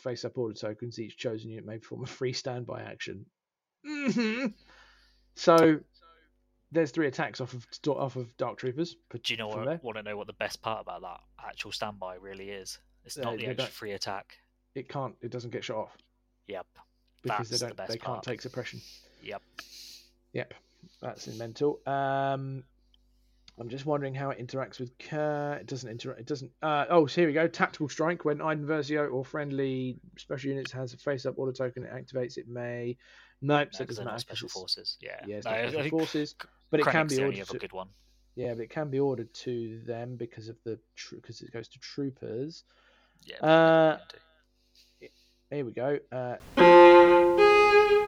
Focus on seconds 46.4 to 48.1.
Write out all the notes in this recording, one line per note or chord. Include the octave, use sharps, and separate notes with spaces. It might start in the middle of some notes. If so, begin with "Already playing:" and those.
F3
G#4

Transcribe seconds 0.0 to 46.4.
face-up order tokens. Each chosen unit may perform a free standby action. hmm So there's three attacks off of off of Dark Troopers. Do you know what? Want to know what the best part about that actual standby really is? It's not the extra free attack. It can't. It doesn't get shot off Yep. because That's they the don't. best They can't take suppression. Yep. Yep, that's in mental. Um, I'm just wondering how it interacts with Kerr. It doesn't interact. It doesn't. Uh, oh, so here we go. Tactical strike. When Iden Versio or friendly special units has a face-up order token, it activates. It may. Nope, so No, it 'cause doesn't they're matter. special forces. Yeah. Yeah, it's No, not I special forces, but it can be ordered. other To, good one. yeah, but it can be ordered to them because of the because it goes to troopers. Yeah. Uh, but Here we go. Uh,